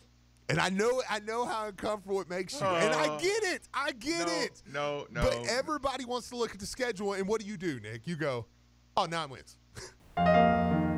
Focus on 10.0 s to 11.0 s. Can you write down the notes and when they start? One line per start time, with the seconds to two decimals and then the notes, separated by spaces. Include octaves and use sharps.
10.17 F2 F5
10.26 D#5
10.34 A#3 F5
10.52 F2
10.71 D#3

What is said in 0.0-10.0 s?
and I know I know how uncomfortable it makes you. and I Oh. get it. I get no, it. No, no. But everybody wants to look at the schedule and what do you do, Nick? You go, "Oh, nine wins."